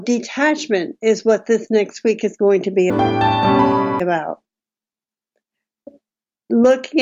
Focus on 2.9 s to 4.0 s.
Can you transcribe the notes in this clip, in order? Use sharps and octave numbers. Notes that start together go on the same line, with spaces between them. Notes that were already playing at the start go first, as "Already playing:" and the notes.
Already playing: A2 G3 B3 D4
G5
A5
B2 G3 C#4 A5
B5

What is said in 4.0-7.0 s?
about. Looking